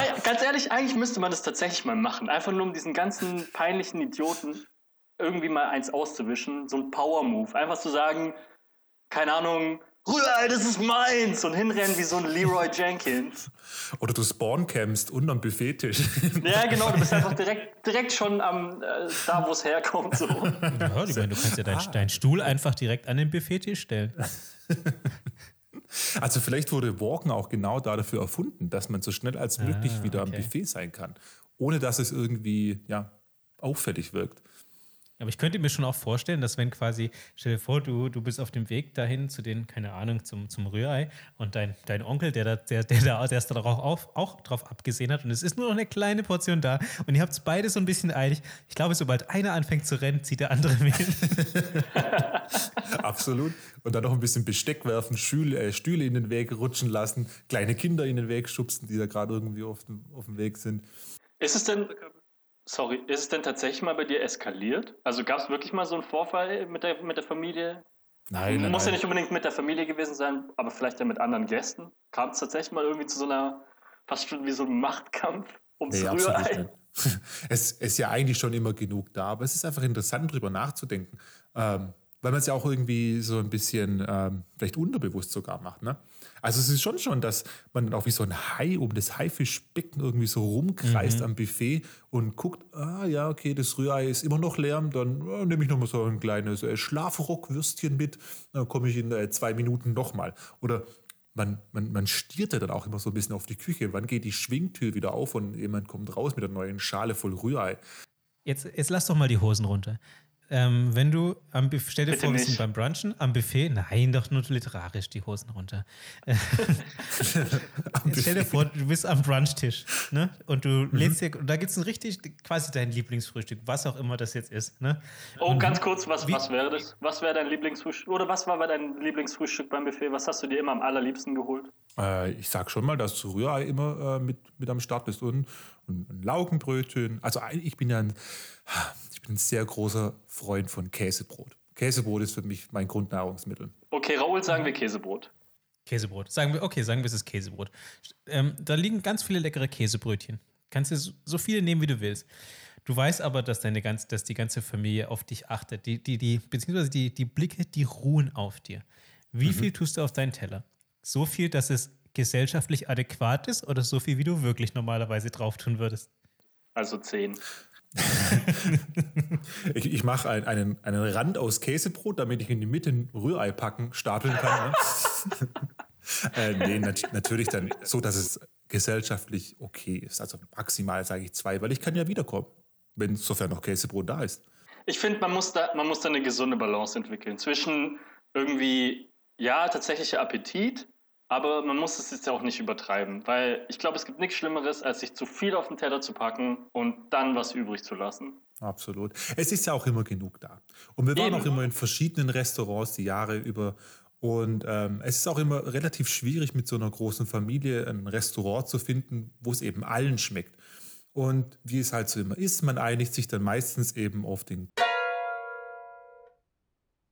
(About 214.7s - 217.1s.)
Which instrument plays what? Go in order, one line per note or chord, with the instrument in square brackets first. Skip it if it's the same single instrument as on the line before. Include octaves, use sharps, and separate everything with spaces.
[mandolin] A#4 B4 C#5 F5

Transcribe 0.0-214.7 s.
Wobei, ganz ehrlich, eigentlich müsste man das tatsächlich mal machen. Einfach nur um diesen ganzen peinlichen Idioten irgendwie mal eins auszuwischen, so ein Power-Move. Einfach zu sagen, keine Ahnung, Rührei, das ist meins! Und hinrennen wie so ein Leroy Jenkins. Oder du spawncampst unterm Buffettisch. Ja, genau, du bist einfach direkt, direkt schon am, äh, da, wo es herkommt. So. Ja, ich meine, du kannst ja deinen ah. dein Stuhl einfach direkt an den Buffettisch stellen. Also vielleicht wurde Walken auch genau dafür erfunden, dass man so schnell als möglich ah, wieder okay. am Buffet sein kann, ohne dass es irgendwie ja, auffällig wirkt. Aber ich könnte mir schon auch vorstellen, dass wenn quasi, stell dir vor, du, du bist auf dem Weg dahin zu den, keine Ahnung, zum, zum Rührei und dein, dein Onkel, der da, der, der da der darauf auch, auch drauf abgesehen hat und es ist nur noch eine kleine Portion da und ihr habt es beide so ein bisschen eilig. Ich glaube, sobald einer anfängt zu rennen, zieht der andere mit. Absolut. Und dann noch ein bisschen Besteck werfen, Stühle, äh, Stühle in den Weg rutschen lassen, kleine Kinder in den Weg schubsen, die da gerade irgendwie auf dem, auf dem Weg sind. Ist es denn, Sorry, ist es denn tatsächlich mal bei dir eskaliert? Also gab es wirklich mal so einen Vorfall mit der, mit der Familie? Nein, nein. Muss nein. ja nicht unbedingt mit der Familie gewesen sein, aber vielleicht ja mit anderen Gästen. Kam es tatsächlich mal irgendwie zu so einer, fast schon wie so einem Machtkampf ums nee, Rührei? Es ist ja eigentlich schon immer genug da, aber es ist einfach interessant, darüber nachzudenken. Ähm, weil man es ja auch irgendwie so ein bisschen ähm, vielleicht unterbewusst sogar macht. Ne? Also es ist schon schon, dass man dann auch wie so ein Hai um das Haifischbecken irgendwie so rumkreist mhm. am Buffet und guckt, ah ja, okay, das Rührei ist immer noch leer, dann äh, nehme ich nochmal so ein kleines äh, Schlafrockwürstchen mit, dann komme ich in äh, zwei Minuten nochmal. Oder man, man, man stiert ja dann auch immer so ein bisschen auf die Küche. Wann geht die Schwingtür wieder auf und jemand kommt raus mit einer neuen Schale voll Rührei? Jetzt, jetzt lass doch mal die Hosen runter. Ähm, wenn du am Buffet, stell dir Bitte vor, wir sind beim Brunchen, am Buffet, nein, doch nur literarisch die Hosen runter. stell dir vor, du bist am Brunchtisch, ne? Und du mhm. lädst dir, da gibt es ein richtig, quasi dein Lieblingsfrühstück, was auch immer das jetzt ist, ne? Oh, Und ganz kurz, was, was wäre das? Was wäre dein Lieblingsfrühstück? Oder was war dein Lieblingsfrühstück beim Buffet? Was hast du dir immer am allerliebsten geholt? Äh, ich sag schon mal, dass Rührei immer äh, mit, mit am Start ist und, und ein Laugenbrötchen. Also ich bin ja ein ein sehr großer Freund von Käsebrot. Käsebrot ist für mich mein Grundnahrungsmittel. Okay, Raoul, sagen wir Käsebrot. Käsebrot. Sagen wir, okay, sagen wir, es ist Käsebrot. Ähm, da liegen ganz viele leckere Käsebrötchen. Kannst du so viele nehmen, wie du willst. Du weißt aber, dass deine ganze, dass die ganze Familie auf dich achtet. Die, die, die, beziehungsweise die, die Blicke, die ruhen auf dir. Wie mhm. viel tust du auf deinen Teller? So viel, dass es gesellschaftlich adäquat ist oder so viel, wie du wirklich normalerweise drauf tun würdest? Also zehn. ich ich mache ein, einen, einen Rand aus Käsebrot, damit ich in die Mitte ein Rührei packen, stapeln kann. Ne? äh, nee, nat natürlich dann so, dass es gesellschaftlich okay ist. Also maximal sage ich zwei, weil ich kann ja wiederkommen, wenn sofern noch Käsebrot da ist. Ich finde, man, man muss da eine gesunde Balance entwickeln zwischen irgendwie, ja, tatsächlicher Appetit, aber man muss es jetzt auch nicht übertreiben, weil ich glaube, es gibt nichts Schlimmeres, als sich zu viel auf den Teller zu packen und dann was übrig zu lassen. Absolut. Es ist ja auch immer genug da. Und wir waren Eben. auch immer in verschiedenen Restaurants die Jahre über. Und ähm, es ist auch immer relativ schwierig, mit so einer großen Familie ein Restaurant zu finden, wo es eben allen schmeckt. Und wie es halt so immer ist, man einigt sich dann meistens eben auf den